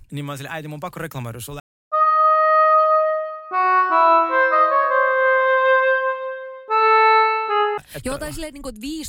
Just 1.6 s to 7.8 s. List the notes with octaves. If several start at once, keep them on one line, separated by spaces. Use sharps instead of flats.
D#5
F#4
E4
C5
D#5
C#5
C5
A4
G#4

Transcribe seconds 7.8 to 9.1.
Että Joo, tai silleen, niinku, että 15-